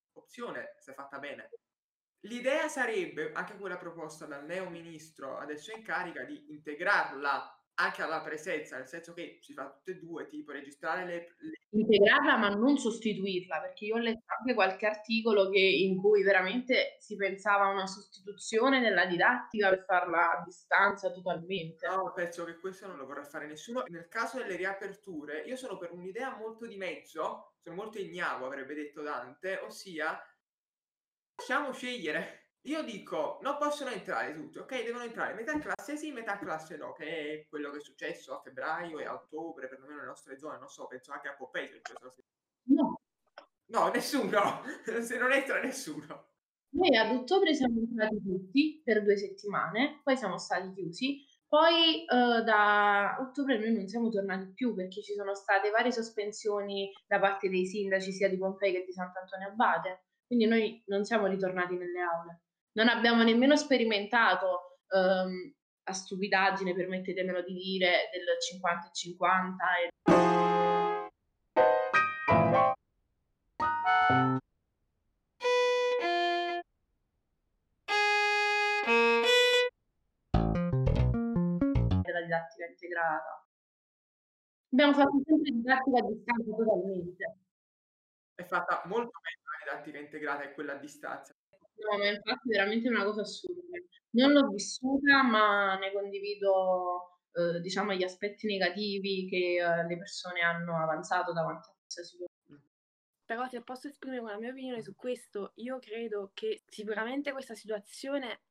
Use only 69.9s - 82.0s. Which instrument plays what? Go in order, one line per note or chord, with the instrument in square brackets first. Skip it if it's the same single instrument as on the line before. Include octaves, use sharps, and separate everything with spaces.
[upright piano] F3 [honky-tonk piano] E4 F#4 C5 [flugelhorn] G#4
[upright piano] B4 C5 D#5 F#5 A5
D#6 G6 A#6 D7 D#7
G#1 A#2 E3 E5 B5 D7
C5 D5 E5 G5 C6 C#6
[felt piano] A#5 D#6 F#6
[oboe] A4 [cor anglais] F#5
[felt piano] C3
[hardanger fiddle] B4
F4
G#4
A#3
B4
[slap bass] A1
F3
C3
D#1
B1
A#3
F3
C#4
A#1
F#2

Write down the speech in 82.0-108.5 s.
della didattica integrata. Abbiamo fatto sempre didattica a distanza totalmente. È fatta molto meglio la didattica integrata e quella a distanza. No, ma infatti è veramente una cosa assurda. Non l'ho vissuta, ma ne condivido eh, diciamo gli aspetti negativi che eh, le persone hanno avanzato davanti a questa situazione. Però se posso esprimere una mia opinione su questo, io credo che sicuramente questa situazione